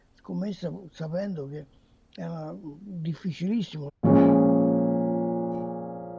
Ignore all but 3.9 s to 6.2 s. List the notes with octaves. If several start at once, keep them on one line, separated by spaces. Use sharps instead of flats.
A#2 F3 G#3 C#4